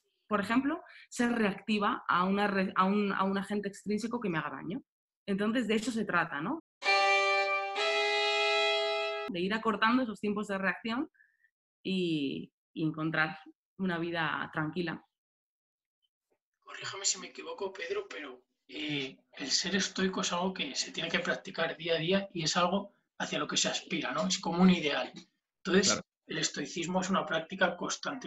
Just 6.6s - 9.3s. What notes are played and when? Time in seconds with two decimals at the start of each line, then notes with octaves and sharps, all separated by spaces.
6.82 G4 D5
7.75 G#4 E5